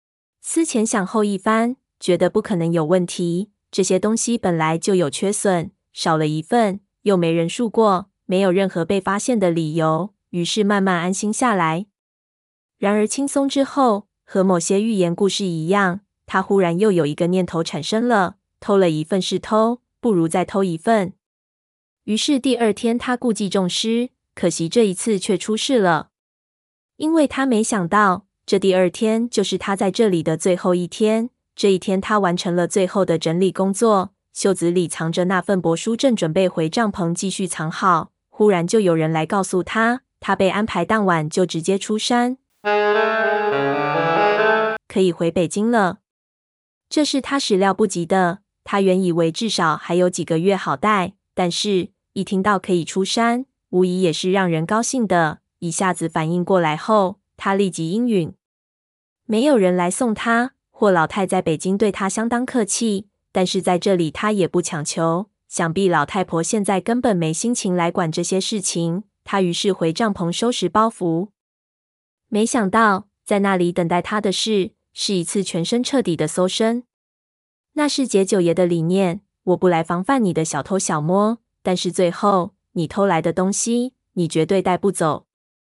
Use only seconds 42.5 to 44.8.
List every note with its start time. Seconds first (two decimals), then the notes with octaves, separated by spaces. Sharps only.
42.66 G#3
42.94 A3
43.23 G#3
43.51 C#3
43.73 D3
43.95 E3
44.17 G#3
44.37 A3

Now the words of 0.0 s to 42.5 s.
思前想后一番，觉得不可能有问题。这些东西本来就有缺损，少了一份，又没人数过，没有任何被发现的理由。于是慢慢安心下来。然而轻松之后，和某些寓言故事一样，他忽然又有一个念头产生了：偷了一份是偷，不如再偷一份。于是第二天，他故技重施，可惜这一次却出事了，因为他没想到，这第二天就是他在这里的最后一天。这一天，他完成了最后的整理工作，袖子里藏着那份帛书，正准备回帐篷继续藏好，忽然就有人来告诉他，他被安排当晚就直接出山。